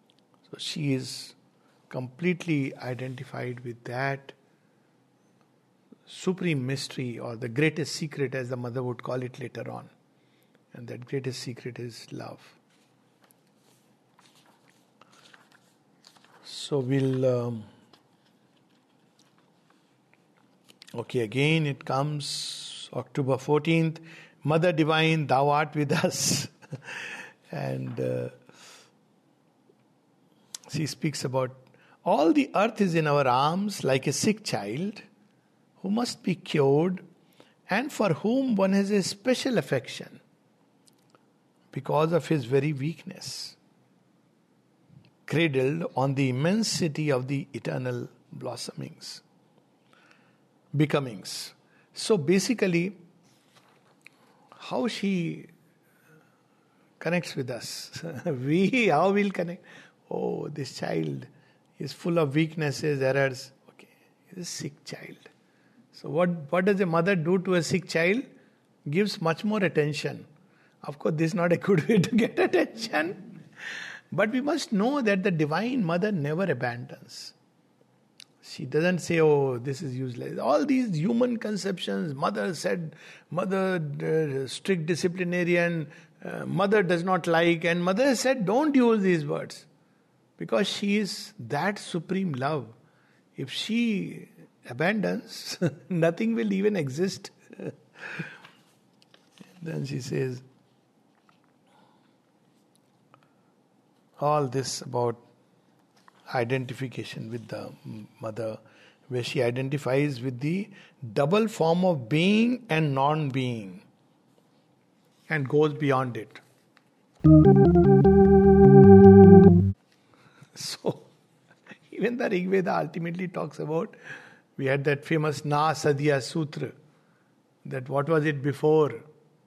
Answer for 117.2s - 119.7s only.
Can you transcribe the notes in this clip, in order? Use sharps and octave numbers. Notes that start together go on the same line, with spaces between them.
D#2 D#3 D#4
C#3 G3 G4
G4
D#2 F3 F4
F4
C#3 G3 G4
D#2 G3 G4
D#2
D#2
C#3
G2
G2
F3
G2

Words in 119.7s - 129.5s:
So, even the Rig Veda ultimately talks about We had that famous Nasadiya Sutra. That what was it before?